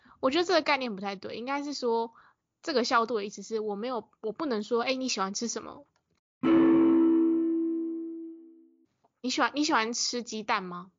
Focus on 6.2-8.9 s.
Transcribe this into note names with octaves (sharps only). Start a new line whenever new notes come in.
C4 E4 A4 C#5